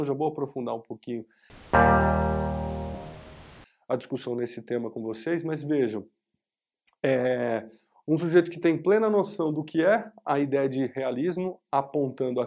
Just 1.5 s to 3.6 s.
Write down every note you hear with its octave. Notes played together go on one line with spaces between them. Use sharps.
D#2 A#2 G3